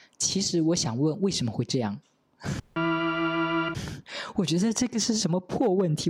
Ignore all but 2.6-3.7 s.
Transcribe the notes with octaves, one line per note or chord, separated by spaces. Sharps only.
E3 E4 B5 D6 F6